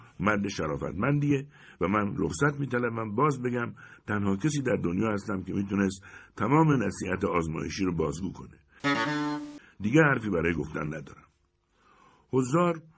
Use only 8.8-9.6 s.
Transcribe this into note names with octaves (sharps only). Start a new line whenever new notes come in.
C#3
A2
D3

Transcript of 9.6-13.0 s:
دیگه حرفی برای گفتن ندارم. حضار